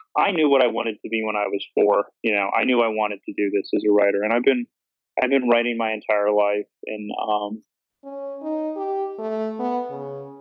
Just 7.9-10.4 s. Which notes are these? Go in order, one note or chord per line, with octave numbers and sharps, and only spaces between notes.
C#4
D#4
G4
A3
B3
C#3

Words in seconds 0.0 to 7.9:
I knew what I wanted to be when I was four. You know, I knew I wanted to do this as a writer, and I've been I've been writing my entire life, and um,